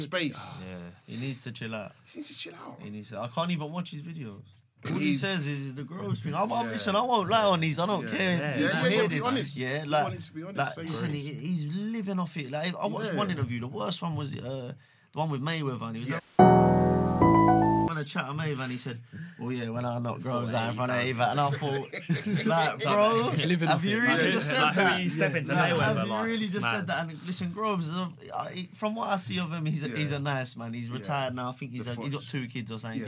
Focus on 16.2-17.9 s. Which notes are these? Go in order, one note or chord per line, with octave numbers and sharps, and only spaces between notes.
E1 E2 B2 F#3 F#5
A1 A2 E3 B5
B5
F#5
A5